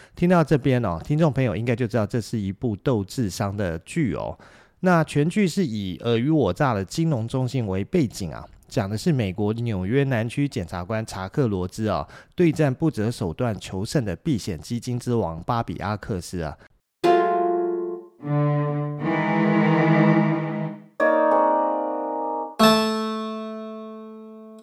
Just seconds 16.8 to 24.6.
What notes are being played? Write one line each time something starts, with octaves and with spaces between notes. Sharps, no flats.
F#3 G#3 A3 F4
D3
D#3 E3 G#3
A#3 D#4 C#5 D5
C4 G#4 F#5
A3 A5